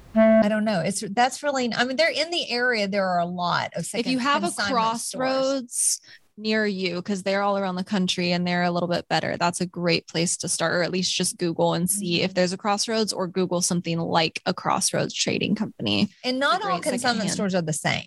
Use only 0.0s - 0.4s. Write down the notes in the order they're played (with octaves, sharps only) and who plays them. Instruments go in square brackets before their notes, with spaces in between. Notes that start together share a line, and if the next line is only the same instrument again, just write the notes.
[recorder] A3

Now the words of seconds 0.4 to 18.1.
I don't know. It's that's really. I mean, they're in the area. There are a lot of. if you have a consignment stores. crossroads near you because they're all around the country and they're a little bit better that's a great place to start or at least just google and see Mm-hmm. if there's a crossroads or google something like a crossroads trading company and not all consignment stores are the same.